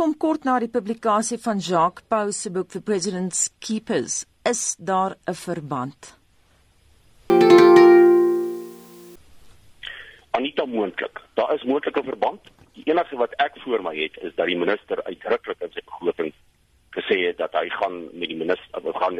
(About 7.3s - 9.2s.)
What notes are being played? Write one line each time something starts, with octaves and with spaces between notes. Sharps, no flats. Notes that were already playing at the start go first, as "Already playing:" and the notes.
Already playing: F3 A#3 G4
A4
F4
G4
A#4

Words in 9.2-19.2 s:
Anita moontlik. Daar is moontlik 'n verband. Die enigste wat ek voor my het is dat die minister uitdruklik in sy begroting gesê het dat hy gaan met die minister gaan